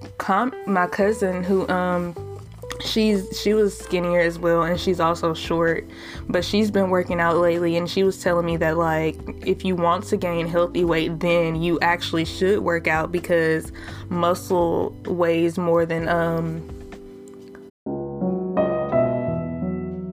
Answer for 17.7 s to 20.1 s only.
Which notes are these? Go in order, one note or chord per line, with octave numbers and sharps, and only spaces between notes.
C#2
F#3
C#2 D#5
B2 E5
E2
F#3